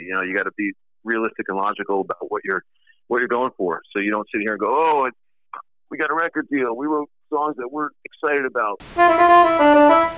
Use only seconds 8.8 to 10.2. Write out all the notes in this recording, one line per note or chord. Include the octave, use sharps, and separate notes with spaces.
F4
E4
F4
F4
E4
D4
D4
E4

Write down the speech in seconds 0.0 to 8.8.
You know, you got to be realistic and logical about what you're what you're going for. So you don't sit here and go, oh, we got a record deal. We wrote songs that we're excited about.